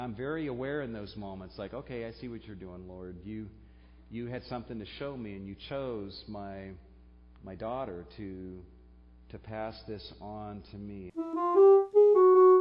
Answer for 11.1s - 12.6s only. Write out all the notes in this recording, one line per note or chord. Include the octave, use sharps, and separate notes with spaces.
E4
F4
G4
G#4
F#4
F#4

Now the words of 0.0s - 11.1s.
I'm very aware in those moments, like, okay, I see what you're doing, Lord. You, you had something to show me, and you chose my, my daughter to, to pass this on to me.